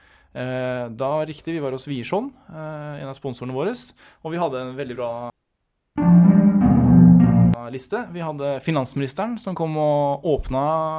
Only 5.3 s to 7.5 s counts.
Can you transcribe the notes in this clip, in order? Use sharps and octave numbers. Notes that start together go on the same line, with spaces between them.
F3 D4
G3 G#3
D#2 B2 A#3 C4
B2 F3
A#1 A#3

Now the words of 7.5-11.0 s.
liste. Vi hadde finansministeren som kom og åpna